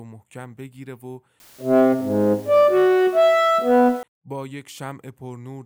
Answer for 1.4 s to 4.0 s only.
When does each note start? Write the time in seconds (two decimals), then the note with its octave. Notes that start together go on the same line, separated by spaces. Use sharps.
1.61 C3
2.01 G#2
2.48 D5
2.70 F#4
3.15 E5
3.62 B3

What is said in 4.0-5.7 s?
با یک شمع پرنور